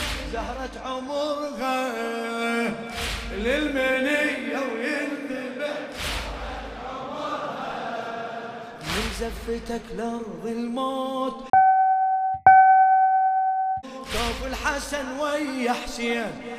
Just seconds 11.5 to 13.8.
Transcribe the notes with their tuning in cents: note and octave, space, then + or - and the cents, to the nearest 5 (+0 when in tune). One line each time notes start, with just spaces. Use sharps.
F#5 +45
F#5 +45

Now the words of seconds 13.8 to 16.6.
كوف الحسن ويا حسين